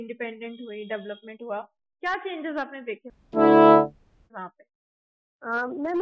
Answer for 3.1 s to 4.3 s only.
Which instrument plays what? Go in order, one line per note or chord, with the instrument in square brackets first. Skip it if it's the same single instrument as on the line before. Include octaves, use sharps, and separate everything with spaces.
[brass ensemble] D2 D3 A3 E4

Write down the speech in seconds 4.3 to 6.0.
वहाँ पे? मैम